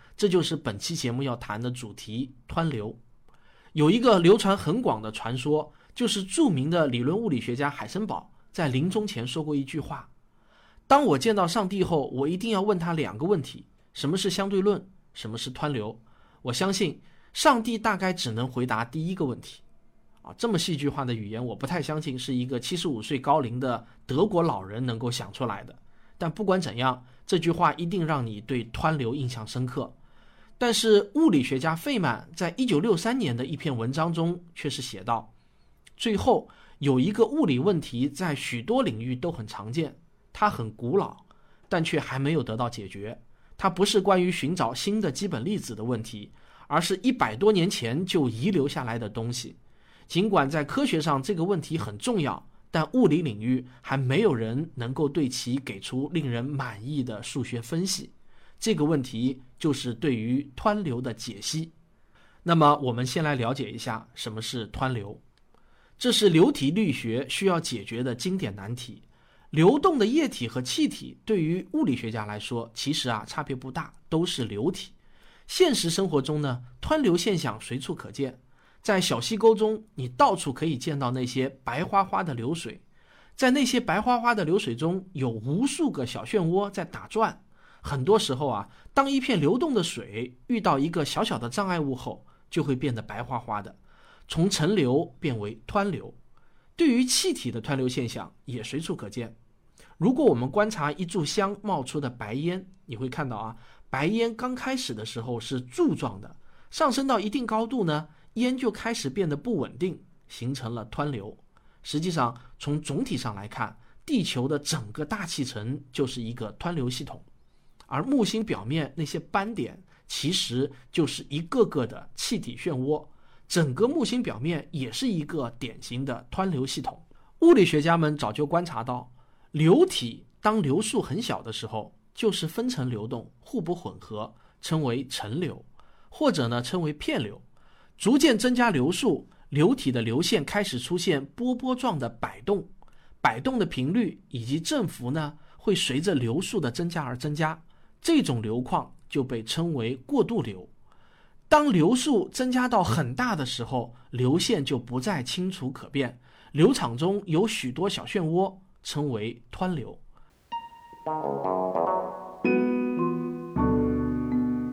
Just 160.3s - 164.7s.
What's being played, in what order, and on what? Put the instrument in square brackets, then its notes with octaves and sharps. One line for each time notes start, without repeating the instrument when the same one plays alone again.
[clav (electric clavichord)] A#5
D#3
C#2
F#2
E2
F#3
[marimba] G#3 F#4 [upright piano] B3 D#7
[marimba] E3 F4 C6
[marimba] D2 A5 C#6 [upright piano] B2 D3
[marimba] B3